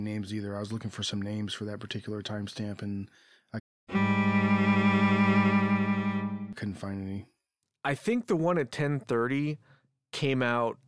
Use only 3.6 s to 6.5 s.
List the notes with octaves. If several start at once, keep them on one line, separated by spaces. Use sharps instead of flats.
G#2 G3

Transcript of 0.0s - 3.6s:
names either. I was looking for some names for that particular timestamp and I